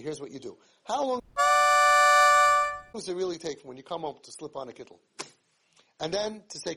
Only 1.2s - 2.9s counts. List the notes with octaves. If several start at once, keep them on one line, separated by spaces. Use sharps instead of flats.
D5 F#5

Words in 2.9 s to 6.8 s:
does it really take when you come home to slip on a kittel? And then to say